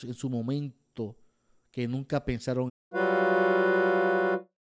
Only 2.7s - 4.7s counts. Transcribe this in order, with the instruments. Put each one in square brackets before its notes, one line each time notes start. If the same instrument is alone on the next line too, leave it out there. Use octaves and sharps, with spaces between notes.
[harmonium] F#3 G3 F4 F#4 B4 F5